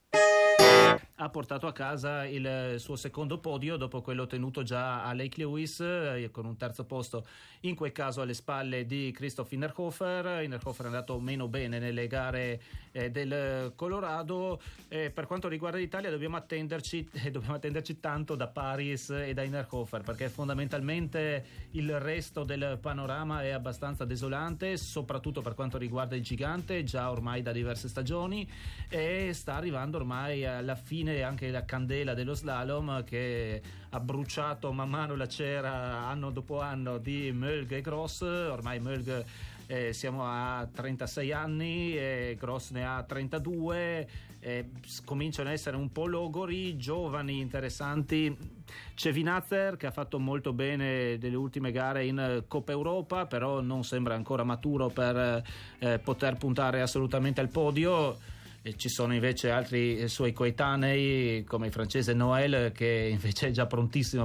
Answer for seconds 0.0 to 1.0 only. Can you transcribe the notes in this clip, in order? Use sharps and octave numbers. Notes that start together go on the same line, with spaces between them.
G#4 D#5
A1 B2 E3 G4 B4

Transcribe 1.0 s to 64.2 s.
ha portato a casa il suo secondo podio dopo quello ottenuto già a Lake Lewis eh, con un terzo posto in quel caso alle spalle di Christoph Innerhofer. Innerhofer è andato meno bene nelle gare eh, del Colorado. per quanto riguarda l'Italia dobbiamo attenderci, dobbiamo attenderci tanto da Paris e da Innerhofer perché fondamentalmente il resto del panorama è abbastanza desolante, soprattutto per quanto riguarda il gigante, già ormai da diverse stagioni, e sta arrivando ormai alla fine anche la candela dello slalom che ha bruciato man mano la cera anno dopo anno di Mölg e Gross. Ormai Mölg eh, siamo a 36 anni, e Gross ne ha 32, eh, cominciano ad essere un po' logori, giovani, interessanti. C'è Vinazzer che ha fatto molto bene delle ultime gare in Coppa Europa, però non sembra ancora maturo per eh, poter puntare assolutamente al podio ci sono invece altri suoi coetanei come il francese Noël che invece è già prontissimo